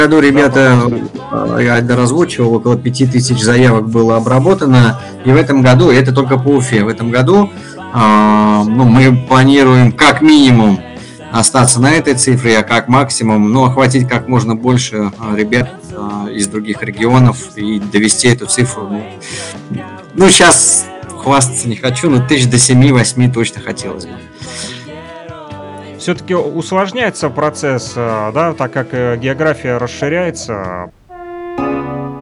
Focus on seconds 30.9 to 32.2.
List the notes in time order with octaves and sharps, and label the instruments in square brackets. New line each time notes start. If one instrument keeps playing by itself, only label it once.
[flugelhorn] F4
[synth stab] C#2 G#4 D#6 [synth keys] C#3 D5 [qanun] B3